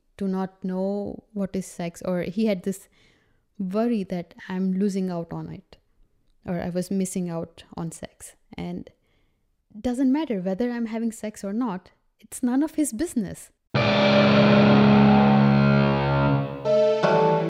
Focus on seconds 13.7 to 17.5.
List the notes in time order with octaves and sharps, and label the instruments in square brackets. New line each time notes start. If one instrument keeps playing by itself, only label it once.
[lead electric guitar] C#2 D5
[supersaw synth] A3 A4 [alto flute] D#5
[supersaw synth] E3 [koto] F#3 G3 A3 [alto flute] A5